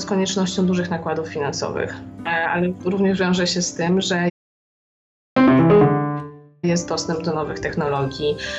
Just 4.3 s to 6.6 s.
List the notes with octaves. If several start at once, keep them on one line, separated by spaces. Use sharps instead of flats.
C4
C3
E3
G#3
D3